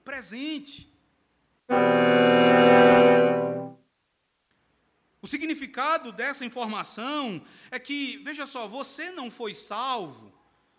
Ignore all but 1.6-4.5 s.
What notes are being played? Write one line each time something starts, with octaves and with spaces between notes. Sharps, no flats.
B2 E3 G3 B3 C4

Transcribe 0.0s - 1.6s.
presente.